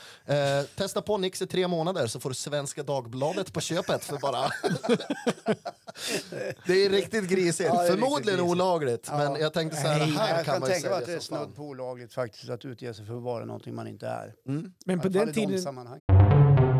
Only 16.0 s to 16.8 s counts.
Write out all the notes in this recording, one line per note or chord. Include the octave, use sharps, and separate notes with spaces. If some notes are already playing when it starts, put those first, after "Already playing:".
G2
G#2
D3
C#3
C3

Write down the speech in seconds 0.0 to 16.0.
Eh, testa på Nix i tre månader så får du Svenska Dagbladet Aftonbladet på köpet för bara... det är riktigt grisigt. Ja, är Förmodligen riktigt grisigt. olagligt, men jag tänkte så här, Nej, här jag kan kan man ju tänka mig att det är snudd på olagligt faktiskt att utge sig för att vara någonting man inte är. Mm. Men på den, de tiden, sammanhangen.